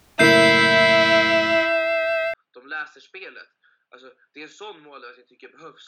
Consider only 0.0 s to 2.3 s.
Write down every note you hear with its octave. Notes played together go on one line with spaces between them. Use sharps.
F#1 A2 E4 A#4 E5 G6 C7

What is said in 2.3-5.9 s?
De läser spelet. Alltså, det är en sån målvakt jag tycker behövs.